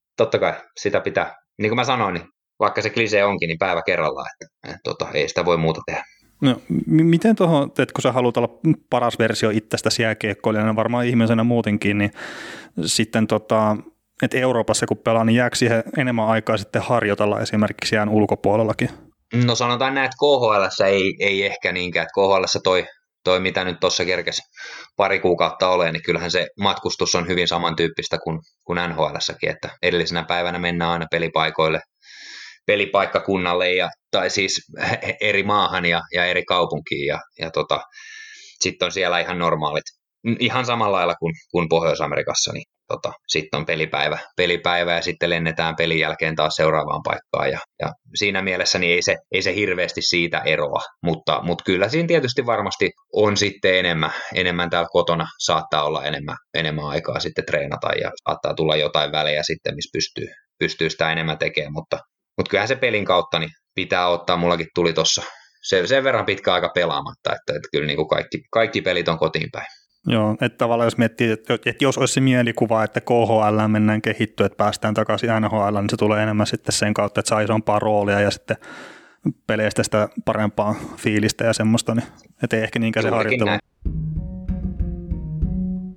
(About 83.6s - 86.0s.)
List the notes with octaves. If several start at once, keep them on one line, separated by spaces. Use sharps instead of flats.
D#3
F#3
F#3
F3
F3
D#3
F#3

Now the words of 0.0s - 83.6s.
totta kai sitä pitää niin kuin mä sanoin, niin vaikka se klise onkin, niin päivä kerrallaan, että, että tota, ei sitä voi muuta tehdä. No, m- miten tuohon, että kun sä haluat olla paras versio itsestäsi jääkiekkoilijana, varmaan ihmisenä muutenkin, niin sitten tota, että Euroopassa kun pelaa, niin jääkö siihen enemmän aikaa sitten harjoitella esimerkiksi jään ulkopuolellakin? No sanotaan näin, että KHL ei, ei ehkä niinkään, että KHL toi toi mitä nyt tuossa kerkes pari kuukautta ole, niin kyllähän se matkustus on hyvin samantyyppistä kuin, kuin nhl että edellisenä päivänä mennään aina pelipaikoille, pelipaikkakunnalle ja, tai siis eri maahan ja, ja eri kaupunkiin ja, ja tota, sitten on siellä ihan normaalit, ihan samalla lailla kuin, kuin Pohjois-Amerikassa, niin tota, sitten on pelipäivä, pelipäivä ja sitten lennetään pelin jälkeen taas seuraavaan paikkaan. Ja, ja siinä mielessä niin ei, se, ei se hirveästi siitä eroa, mutta, mutta kyllä siinä tietysti varmasti on sitten enemmän, enemmän täällä kotona, saattaa olla enemmän, enemmän aikaa sitten treenata ja saattaa tulla jotain välejä sitten, missä pystyy, pystyy sitä enemmän tekemään, mutta, mutta kyllähän se pelin kautta niin pitää ottaa, mullakin tuli tuossa sen, sen verran pitkä aika pelaamatta, että, että kyllä niin kuin kaikki, kaikki pelit on kotiin päin. Joo, että tavallaan jos miettii, että, että jos olisi se mielikuva, että KHL mennään kehittyä, että päästään takaisin NHL, niin se tulee enemmän sitten sen kautta, että saa isompaa roolia ja sitten peleistä sitä parempaa fiilistä ja semmoista, niin että ei ehkä niinkään se harjoittelun näin.